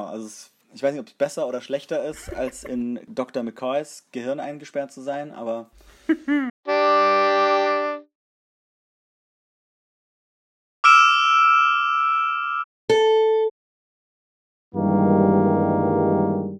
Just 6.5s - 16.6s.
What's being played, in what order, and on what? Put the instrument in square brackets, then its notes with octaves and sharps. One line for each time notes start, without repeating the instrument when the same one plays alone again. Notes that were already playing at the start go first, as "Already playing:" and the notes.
[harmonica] D4 G4
[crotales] D6 E6 F6 D7 E7
[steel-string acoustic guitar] A4
[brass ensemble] G2 D#3 E3 G3 G#3 A#3